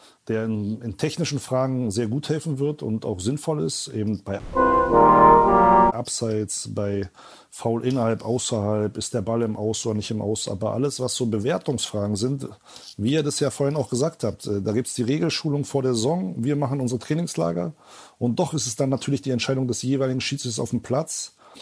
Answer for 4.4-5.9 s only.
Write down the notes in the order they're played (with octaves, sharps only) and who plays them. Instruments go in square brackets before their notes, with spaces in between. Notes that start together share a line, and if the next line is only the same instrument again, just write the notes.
[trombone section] C2 C4 F4 B4 C5
A#2 D#3 G3 G#3 F4 A#4
A#2 F#3 G3 A#3 G4 A#4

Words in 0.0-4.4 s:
der in, in, technischen Fragen sehr gut helfen wird und auch sinnvoll ist, eben bei